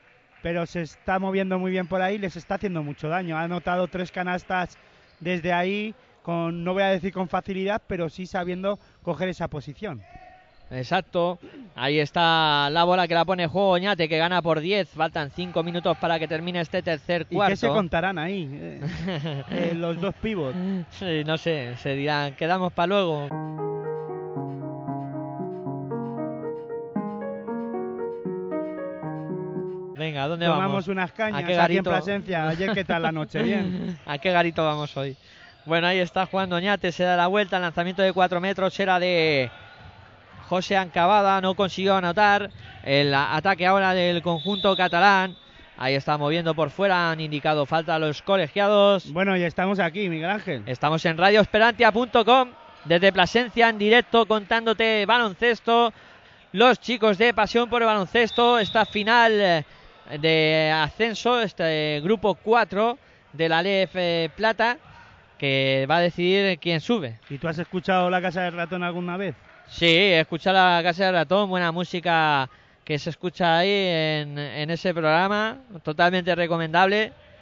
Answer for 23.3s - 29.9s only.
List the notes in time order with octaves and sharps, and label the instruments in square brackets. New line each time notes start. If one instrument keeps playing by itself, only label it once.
[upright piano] D#3
G#4
A#4
F#4
C#3
D#4
C#3
D#4
F#3
C#3
A#3
D#4
A#4
A#4
G#3
C#5
A#3
F#4
A#4
F#3
D#4
C#5
D#3
F#3
F#3